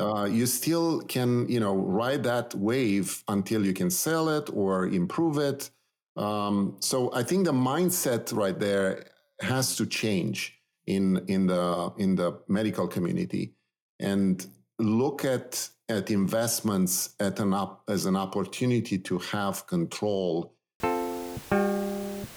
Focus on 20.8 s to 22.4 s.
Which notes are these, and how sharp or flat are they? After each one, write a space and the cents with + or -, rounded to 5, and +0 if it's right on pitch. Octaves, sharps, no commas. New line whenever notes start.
C4 +0 F4 +0 A4 +0
G3 +35 F#4 -25 G5 -10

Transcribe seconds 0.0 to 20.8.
Uh, you still can, you know, ride that wave until you can sell it or improve it. Um, so I think the mindset right there has to change in in the in the medical community and look at at investments at an up, as an opportunity to have control